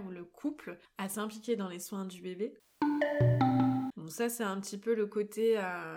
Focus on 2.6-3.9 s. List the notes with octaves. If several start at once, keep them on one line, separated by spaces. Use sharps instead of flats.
D4
D5
B2
C4
C4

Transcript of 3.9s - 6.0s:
Bon ça c'est un petit peu le côté